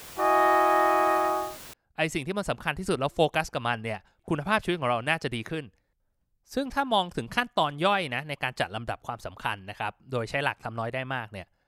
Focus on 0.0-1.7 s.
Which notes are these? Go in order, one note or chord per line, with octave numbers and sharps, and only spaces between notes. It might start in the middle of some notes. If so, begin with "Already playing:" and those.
E4 F#4 D#5 G#5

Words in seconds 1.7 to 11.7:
ไอสิ่งที่มันสำคัญที่สุดแล้วโฟกัสกับมันเนี่ยคุณภาพชีวิตของเราน่าจะดีขึ้นซึ่งถ้ามองถึงขั้นตอนย่อยนะในการจัดลำดับความสำคัญนะครับโดยใช้หลักทำน้อยได้มากเนี่ย